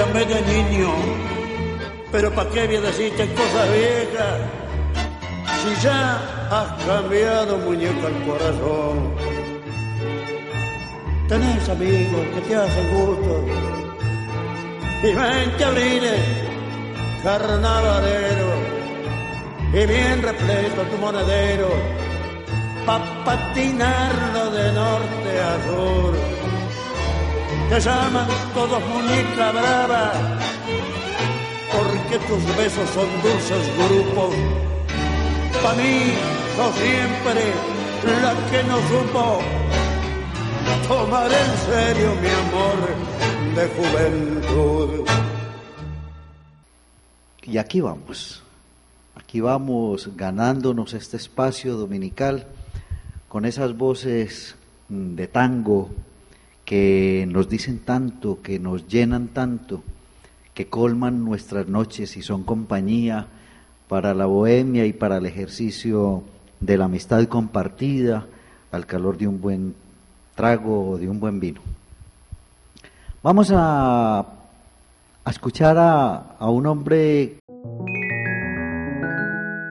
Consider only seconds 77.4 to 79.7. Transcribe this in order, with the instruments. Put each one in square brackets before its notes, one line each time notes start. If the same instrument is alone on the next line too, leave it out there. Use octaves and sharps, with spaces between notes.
[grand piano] B3
A#2
F#3
[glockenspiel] D#7
[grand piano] G#4 [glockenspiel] C#7
[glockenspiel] B6
[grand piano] A#2 [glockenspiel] A#6
[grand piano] F#3 [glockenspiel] G#6
[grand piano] E2
E2
E2
C#3
[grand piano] E3 [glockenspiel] F#6
[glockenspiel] G#6
[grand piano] G#3 [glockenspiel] F#6
[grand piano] E3